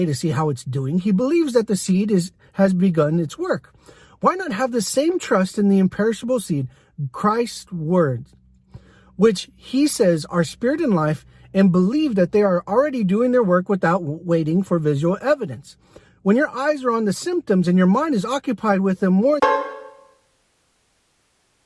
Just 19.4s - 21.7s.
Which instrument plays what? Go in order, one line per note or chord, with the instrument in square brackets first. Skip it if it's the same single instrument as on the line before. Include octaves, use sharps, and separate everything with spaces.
[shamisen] A4 C5 C#5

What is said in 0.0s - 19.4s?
to see how it's doing. He believes that the seed is, has begun its work. Why not have the same trust in the imperishable seed, Christ's words, which he says are spirit and life and believe that they are already doing their work without waiting for visual evidence. When your eyes are on the symptoms and your mind is occupied with them more